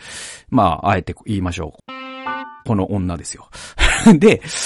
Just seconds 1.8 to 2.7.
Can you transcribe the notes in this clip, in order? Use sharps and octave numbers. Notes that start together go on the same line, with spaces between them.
C4
A5 D6 F#6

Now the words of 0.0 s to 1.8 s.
まあ、あえて言いましょう。